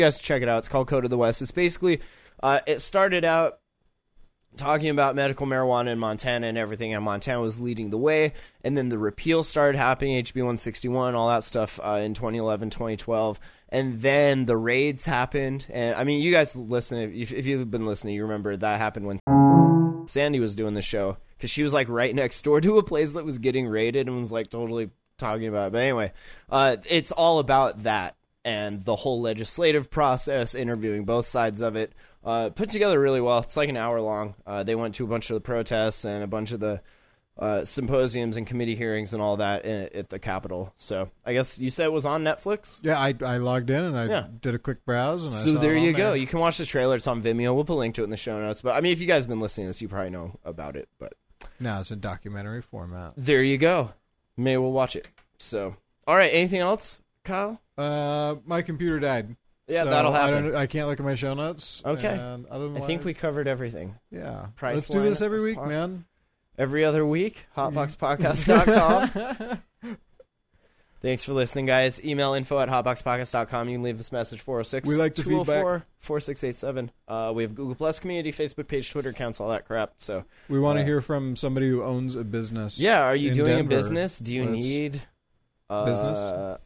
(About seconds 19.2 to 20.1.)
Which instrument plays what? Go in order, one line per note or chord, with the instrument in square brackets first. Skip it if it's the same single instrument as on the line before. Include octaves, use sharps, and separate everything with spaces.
[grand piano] C#3
E3